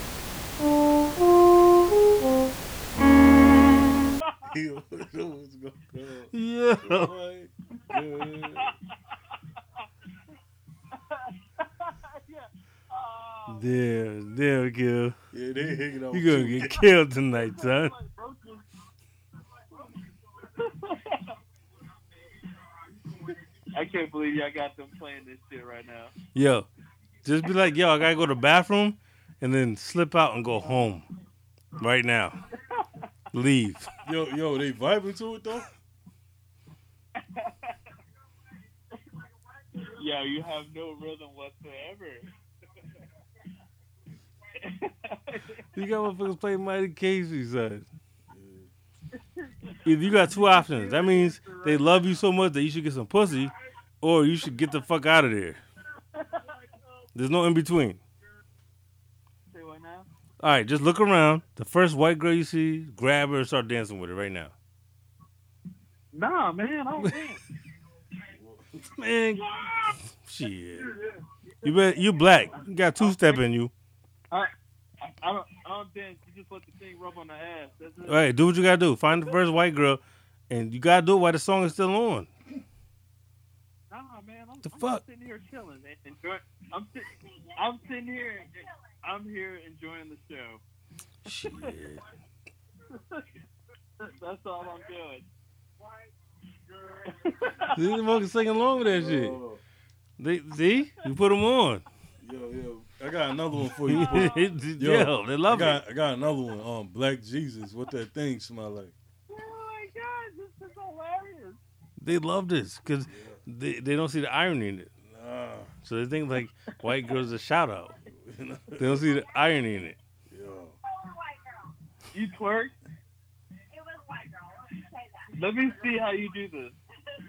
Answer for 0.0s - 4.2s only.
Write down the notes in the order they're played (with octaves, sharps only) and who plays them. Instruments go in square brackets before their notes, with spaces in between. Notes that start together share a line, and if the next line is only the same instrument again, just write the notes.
[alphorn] D4
F4
G#4
C4
[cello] D#2 C#4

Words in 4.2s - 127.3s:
He don't know what's going on. Yeah. Right. Good. yeah. Damn, damn, kill. Yeah, they hanging out. You with gonna get killed tonight, son. I can't believe y'all got them playing this shit right now. Yo, just be like, yo, I gotta go to the bathroom, and then slip out and go home right now. Leave. Yo, yo, they vibing to it though. Yeah, you have no rhythm whatsoever. You got motherfuckers playing Mighty Casey, son. Either you got two options. That means they love you so much that you should get some pussy, or you should get the fuck out of there. There's no in between. Say what now? All right, just look around. The first white girl you see, grab her and start dancing with her right now. Nah, man, I don't think. Man, shit. You bet you black. You got two step in you. I, I don't, I don't dance. You just let the thing rub on the ass. That's it. All right, do what you gotta do. Find the first white girl, and you gotta do it while the song is still on. Nah, man, I'm, The I'm fuck? sitting here chilling. Man. I'm, sit, I'm sitting here. and- I'm here enjoying the show. Shit. That's all I'm doing. See, the motherfuckers singing along with that shit. Oh, They see, you put them on. yo, yo, I got another one for you. Paul. Yo, they I love it. I got another one. Um, Black Jesus. What that thing smell like? Oh my god, this is hilarious. They love this because they, they don't see the irony in it. Nah, So they think like white girls a shout out. They don't see the irony in it. yo. It was white girl. You twerk? It was white girl. Let me see how you do this.